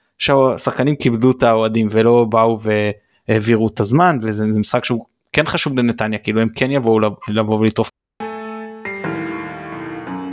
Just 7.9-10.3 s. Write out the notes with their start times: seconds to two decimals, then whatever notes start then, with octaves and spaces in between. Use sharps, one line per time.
8.20 A3 A4 G#5
8.85 G3 C7
9.04 D#2 A2 F6
9.72 B1
10.07 F#2